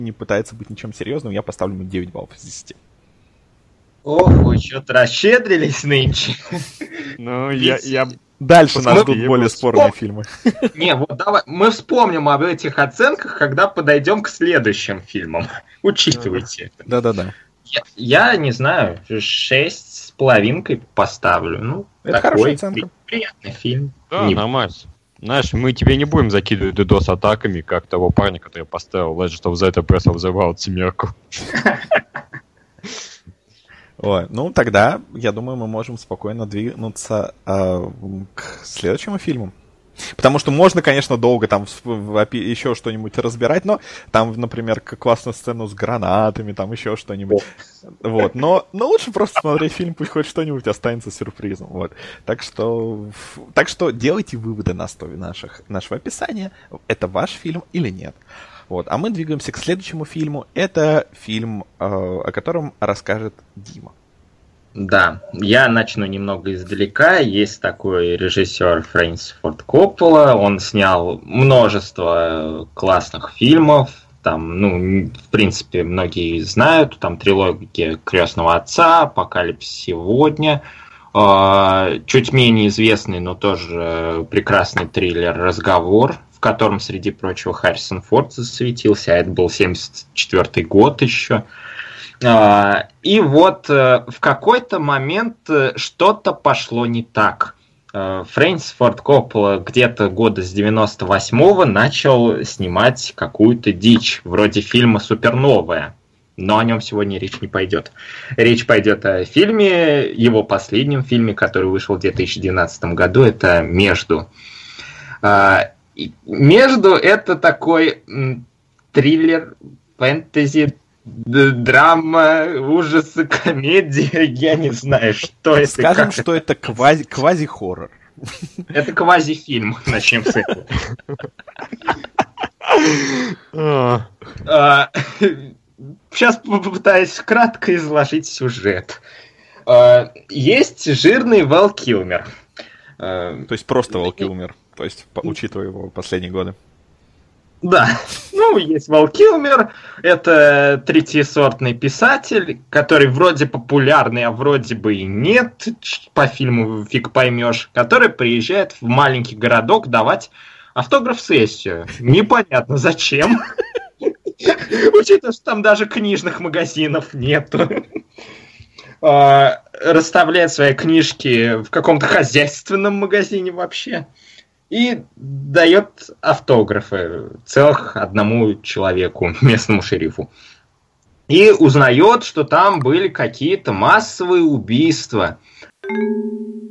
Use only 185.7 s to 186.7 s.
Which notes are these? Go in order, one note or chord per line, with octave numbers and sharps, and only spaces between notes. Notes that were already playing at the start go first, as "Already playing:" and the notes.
G4
A3
G#4
A#3